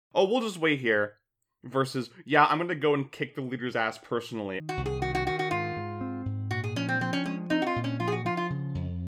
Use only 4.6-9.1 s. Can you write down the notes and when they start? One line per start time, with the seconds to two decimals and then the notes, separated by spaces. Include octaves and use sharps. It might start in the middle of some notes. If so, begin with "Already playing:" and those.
Already playing: D#3
4.69 F#4
4.77 C2
4.86 G#4
5.01 D#3 F#4
5.15 F#4
5.27 D#3 F#4
5.39 F#4
5.51 G#2 F4
5.76 G#2
6.01 C4
6.25 G#2
6.51 A#2 F#4
6.64 G#4
6.76 F3 C#4
6.89 C4
7.01 F3 C4
7.13 C#4
7.26 G#3 C#4
7.50 C4 D#4
7.62 F#4
7.67 F4
7.76 A#2
7.84 C#4
8.00 F3 F4
8.08 G#4
8.12 F#4
8.25 F3 F4
8.37 F4
8.50 C#3
8.75 F2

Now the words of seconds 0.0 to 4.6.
oh we'll just wait here. Versus, yeah, I'm gonna go and kick the leader's ass personally.